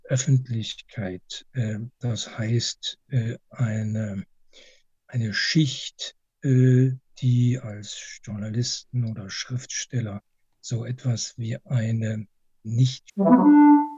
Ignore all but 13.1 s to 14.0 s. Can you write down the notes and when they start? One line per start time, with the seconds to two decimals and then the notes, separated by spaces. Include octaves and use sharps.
13.17 G3
13.23 E3
13.30 B3
13.36 F#3
13.43 D4